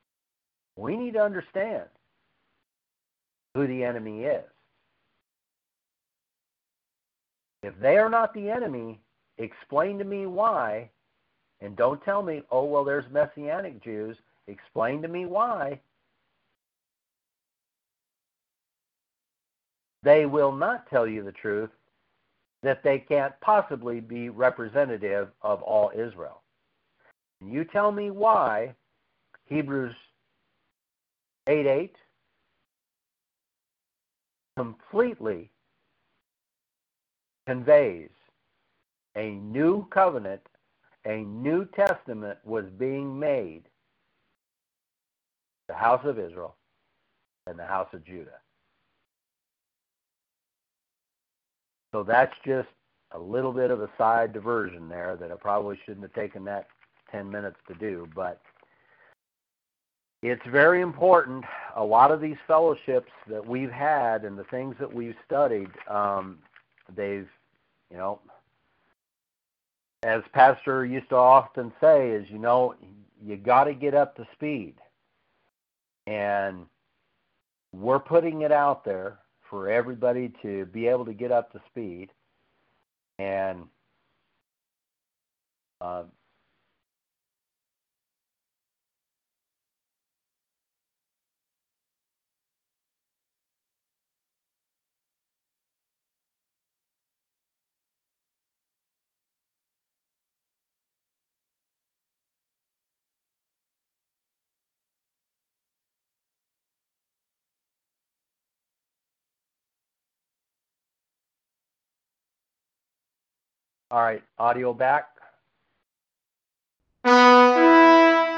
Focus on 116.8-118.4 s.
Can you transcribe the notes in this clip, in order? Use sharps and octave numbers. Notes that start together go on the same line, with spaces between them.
B3
E4